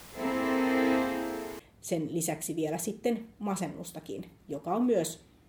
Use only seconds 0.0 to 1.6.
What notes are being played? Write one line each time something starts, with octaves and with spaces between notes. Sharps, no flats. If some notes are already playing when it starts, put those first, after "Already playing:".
A#3 C4 E4 G#4 A4 C5